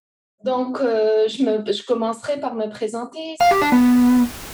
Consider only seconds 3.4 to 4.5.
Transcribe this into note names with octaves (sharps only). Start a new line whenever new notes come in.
F5
G4
D4
B3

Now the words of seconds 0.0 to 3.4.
Donc, euh, je, me, je, commencerai par me présenter.